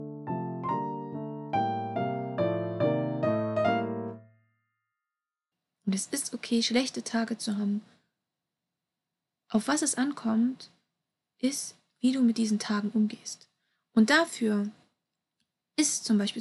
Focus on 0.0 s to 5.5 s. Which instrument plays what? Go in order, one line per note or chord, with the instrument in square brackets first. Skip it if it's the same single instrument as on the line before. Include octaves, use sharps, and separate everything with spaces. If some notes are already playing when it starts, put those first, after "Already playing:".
Already playing: [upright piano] D3 A3
C3 F3 A3 A5
C6
D3 G3 A#3 A#5
D3 A3
A2 G3 A#3 G5
C3 G3 A#3 F5
A2 F3 A3 D5
C3 D#3 A#3 D5
A2 A3 D#5
D#5
A2 G3 A#3 F5